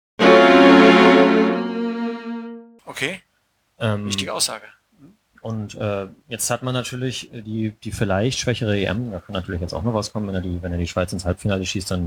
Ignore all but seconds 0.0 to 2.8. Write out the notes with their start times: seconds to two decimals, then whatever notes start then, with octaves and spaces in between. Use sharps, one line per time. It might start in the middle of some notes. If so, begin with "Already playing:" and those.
0.20 F#3 A3 C4 C#4 F4
1.51 A#3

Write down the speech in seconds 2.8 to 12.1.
Okay. Ähm, Wichtige Aussage. Und äh, jetzt hat man natürlich die, die vielleicht schwächere EM, da kann natürlich jetzt auch noch was kommen, wenn er die, wenn er die Schweiz ins Halbfinale schießt, dann,